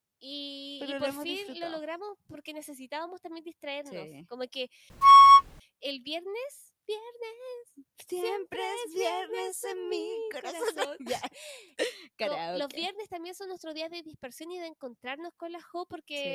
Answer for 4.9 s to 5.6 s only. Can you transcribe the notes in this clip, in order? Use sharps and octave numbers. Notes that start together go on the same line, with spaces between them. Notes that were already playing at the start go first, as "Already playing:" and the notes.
C#6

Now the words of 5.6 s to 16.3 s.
el viernes, viernes, Siempre es viernes en mi corazón. Los viernes también son nuestros días de dispersión y de encontrarnos con la Jo porque